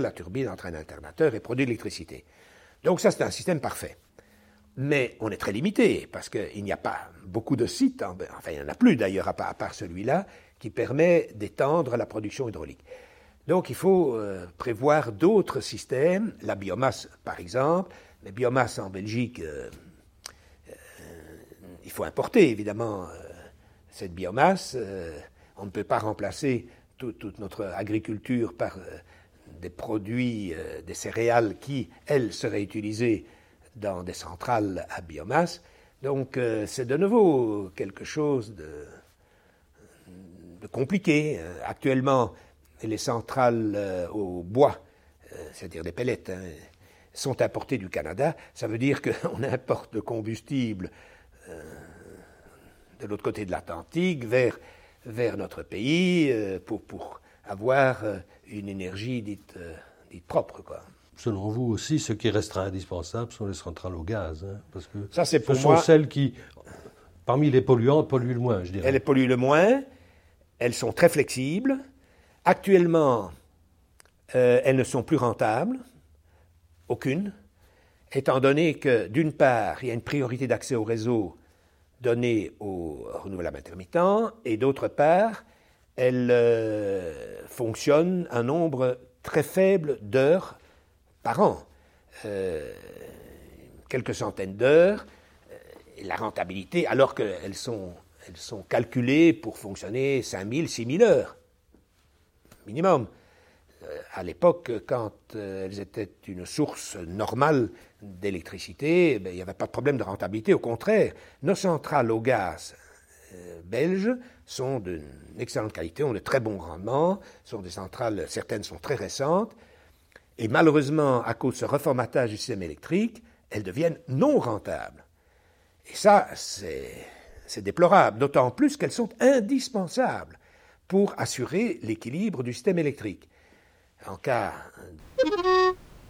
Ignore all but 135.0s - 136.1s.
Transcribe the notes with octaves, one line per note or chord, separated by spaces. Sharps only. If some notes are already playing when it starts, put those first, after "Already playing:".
C5
D#4
G#4
F4
F#4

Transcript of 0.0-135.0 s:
La turbine entraîne un alternateur et produit de l'électricité. Donc ça, c'est un système parfait. Mais on est très limité, parce qu'il n'y a pas beaucoup de sites, enfin il n'y en a plus d'ailleurs à part, celui-là, qui permet d'étendre la production hydraulique. Donc il faut euh, prévoir d'autres systèmes, la biomasse par exemple. La biomasse en Belgique, il faut importer évidemment euh, cette biomasse. Euh, on ne peut pas remplacer toute notre agriculture par euh, des produits, des céréales qui, elles, seraient utilisées dans des centrales à biomasse. Donc c'est de nouveau quelque chose de, compliqué. Actuellement, les centrales au bois, c'est-à-dire des pellets, hein, sont importées du Canada. Ça veut dire qu'on importe le combustible euh, de l'autre côté de l'Atlantique vers, vers notre pays euh, pour, pour avoir euh, une énergie dite, dite propre. Quoi. selon vous aussi, ce qui restera indispensable sont les centrales au gaz, hein, parce que Ça, c'est pour ce sont moi- celles qui, parmi les polluantes, polluent le moins, je dirais. Elles polluent le moins, elles sont très flexibles. Actuellement, euh, elles ne sont plus rentables, aucune, étant donné que, d'une part, il y a une priorité d'accès au réseau donnée aux renouvelables intermittents, et d'autre part, elles euh, fonctionnent un nombre très faible d'heures par an. Euh, quelques centaines d'heures, et la rentabilité, alors qu'elles sont, elles sont calculées pour fonctionner 5000, 6000 heures, minimum. Euh, à l'époque, quand euh, elles étaient une source normale d'électricité, ben, il n'y avait pas de problème de rentabilité. Au contraire, nos centrales au gaz euh, belges sont d'une excellente qualité, ont de très bons rendements, sont des centrales, certaines sont très récentes, et malheureusement, à cause de ce reformatage du système électrique, elles deviennent non rentables. Et ça, c'est déplorable, d'autant plus qu'elles sont indispensables pour assurer l'équilibre du système électrique. En cas